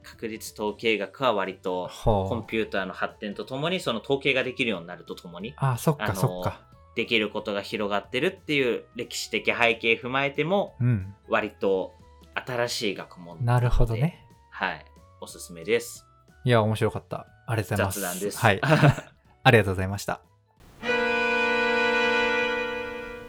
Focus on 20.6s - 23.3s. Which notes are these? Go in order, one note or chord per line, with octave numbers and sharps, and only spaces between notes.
A#3 D4 B4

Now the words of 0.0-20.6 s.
確率統計学は割と、コン。ピューターの発展とともに、その統計ができるようになるとともに、あ、そっあのかそっか。できることが広がってるっていう歴史的背景踏まえても、うん。割と新しい学問なるほどね。はい。おすすめです。いや、面白かった。ありがとうございます。雑談です。はい。ありがとうございました。